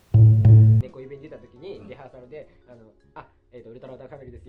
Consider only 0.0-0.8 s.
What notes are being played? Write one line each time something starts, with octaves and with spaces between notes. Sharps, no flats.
A2
A2